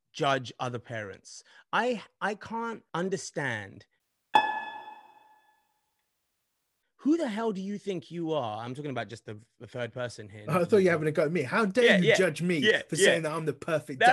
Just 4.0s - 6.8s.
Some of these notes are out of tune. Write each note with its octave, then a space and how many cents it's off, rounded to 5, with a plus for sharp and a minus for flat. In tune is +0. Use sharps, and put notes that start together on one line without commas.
A5 -40